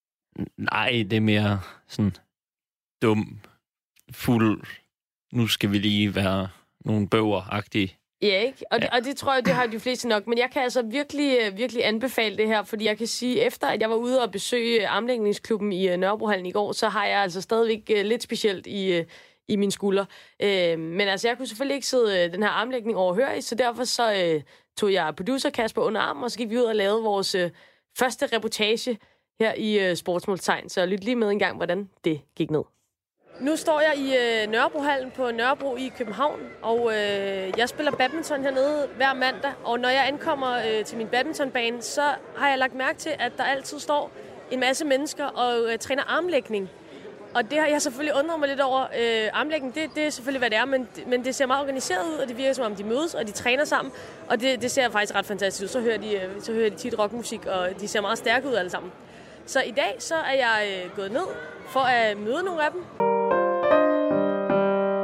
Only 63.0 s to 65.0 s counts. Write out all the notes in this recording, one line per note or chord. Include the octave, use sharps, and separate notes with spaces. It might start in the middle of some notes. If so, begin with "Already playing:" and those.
Already playing: G3 A#4
F4 C5
D5
D4 C5 D#5
G3
G3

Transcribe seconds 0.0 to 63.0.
Nej, det er mere sådan dum, fuld. Nu skal vi lige være nogle bøger-agtige. Ja, ikke? Og, ja. Det, og det tror jeg, det har de fleste nok. Men jeg kan altså virkelig, øh, virkelig anbefale det her, fordi jeg kan sige, efter at jeg var ude og besøge armlægningsklubben i øh, Nørrebrohallen i går, så har jeg altså stadigvæk øh, lidt specielt i, i mine skuldre. men altså, jeg kunne selvfølgelig ikke sidde den her armlægning overhørig, så derfor så tog jeg producer Kasper under armen, og så gik vi ud og lavede vores første reportage her i Sportsmålstegn. Så lyt lige med en gang, hvordan det gik ned. Nu står jeg i øh, Nørrebrohallen på Nørrebro i København, og øh, jeg spiller badminton hernede hver mandag. Og når jeg ankommer øh, til min badmintonbane, så har jeg lagt mærke til, at der altid står en masse mennesker og øh, træner armlægning. Og det har jeg selvfølgelig undret mig lidt over. Øh, armlægning, det, det er selvfølgelig, hvad det er, men, men det ser meget organiseret ud, og det virker som om, de mødes, og de træner sammen. Og det, det ser faktisk ret fantastisk ud. Så hører, de, øh, så hører de tit rockmusik, og de ser meget stærke ud alle sammen. Så i dag så er jeg øh, gået ned for at møde nogle af dem,